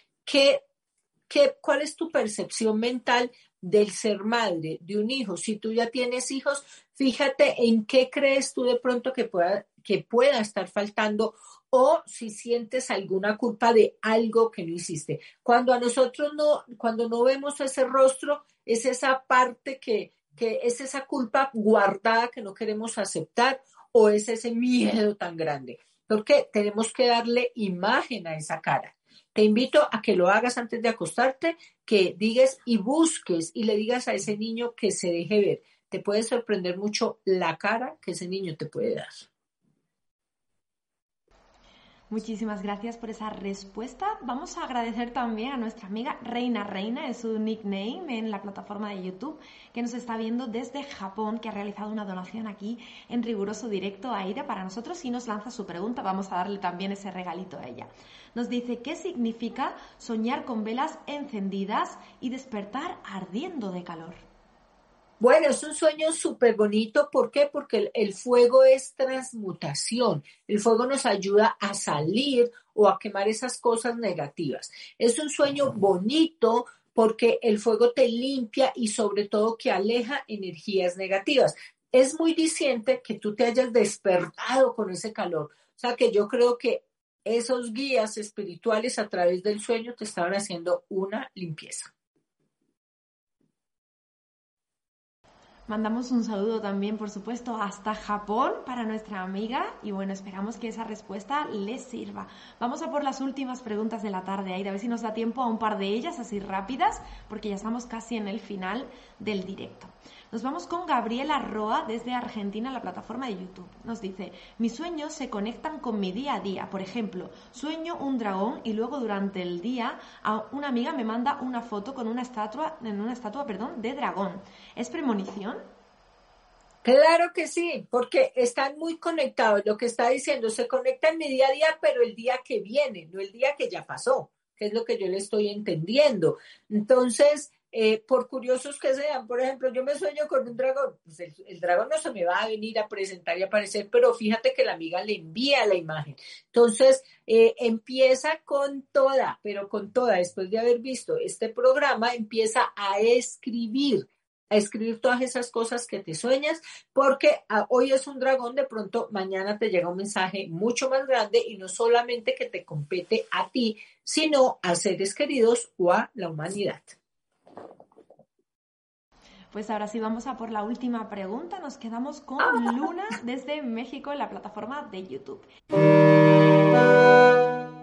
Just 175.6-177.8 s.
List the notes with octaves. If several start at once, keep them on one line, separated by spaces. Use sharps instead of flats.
D#3 G3
B3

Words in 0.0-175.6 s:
¿Qué, qué, ¿Cuál es tu percepción mental del ser madre de un hijo? Si tú ya tienes hijos, Fíjate en qué crees tú de pronto que pueda, que pueda estar faltando o si sientes alguna culpa de algo que no hiciste. Cuando a nosotros no, cuando no vemos ese rostro, es esa parte que, que es esa culpa guardada que no queremos aceptar o es ese miedo tan grande. Porque tenemos que darle imagen a esa cara. Te invito a que lo hagas antes de acostarte, que digas y busques y le digas a ese niño que se deje ver te puede sorprender mucho la cara que ese niño te puede dar. Muchísimas gracias por esa respuesta. Vamos a agradecer también a nuestra amiga Reina Reina, es su nickname en la plataforma de YouTube, que nos está viendo desde Japón, que ha realizado una donación aquí en riguroso directo a Aida para nosotros y nos lanza su pregunta. Vamos a darle también ese regalito a ella. Nos dice, ¿qué significa soñar con velas encendidas y despertar ardiendo de calor? Bueno, es un sueño súper bonito. ¿Por qué? Porque el, fuego es transmutación. El fuego nos ayuda a salir o a quemar esas cosas negativas. Es un sueño bonito porque el fuego te limpia y sobre todo que aleja energías negativas. Es muy diciente que tú te hayas despertado con ese calor. O sea que yo creo que esos guías espirituales a través del sueño te estaban haciendo una limpieza. Mandamos un saludo también, por supuesto, hasta Japón para nuestra amiga y bueno, esperamos que esa respuesta les sirva. Vamos a por las últimas preguntas de la tarde, Aida, a ver si nos da tiempo a un par de ellas así rápidas, porque ya estamos casi en el final del directo. Nos vamos con Gabriela Roa desde Argentina, la plataforma de YouTube. Nos dice, mis sueños se conectan con mi día a día. Por ejemplo, sueño un dragón y luego durante el día una amiga me manda una foto con una estatua, en una estatua, perdón, de dragón. ¿Es premonición? Claro que sí, porque están muy conectados. Lo que está diciendo, se conecta en mi día a día, pero el día que viene, no el día que ya pasó, que es lo que yo le estoy entendiendo. Entonces, eh, por curiosos que sean, por ejemplo, yo me sueño con un dragón, pues el, dragón no se me va a venir a presentar y aparecer, pero fíjate que la amiga le envía la imagen. Entonces, eh, empieza con toda, pero con toda, después de haber visto este programa, empieza a escribir a escribir todas esas cosas que te sueñas, porque ah, hoy es un dragón, de pronto mañana te llega un mensaje mucho más grande y no solamente que te compete a ti, sino a seres queridos o a la humanidad. Pues ahora sí vamos a por la última pregunta. Nos quedamos con Luna desde México en la plataforma de YouTube.